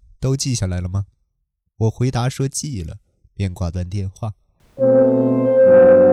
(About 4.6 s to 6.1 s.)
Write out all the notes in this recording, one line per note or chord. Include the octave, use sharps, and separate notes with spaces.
B2 A3 C4 C5
G2 F#3 B3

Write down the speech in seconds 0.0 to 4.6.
都记下来了吗？我回答说记了，便挂断电话，